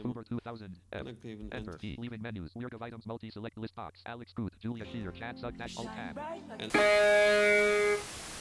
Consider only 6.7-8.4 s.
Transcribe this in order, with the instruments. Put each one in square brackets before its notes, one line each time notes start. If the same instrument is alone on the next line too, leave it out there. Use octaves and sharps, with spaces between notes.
[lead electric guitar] G#4 D#5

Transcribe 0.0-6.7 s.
Fubar 2000. En dan geef je een Enter. En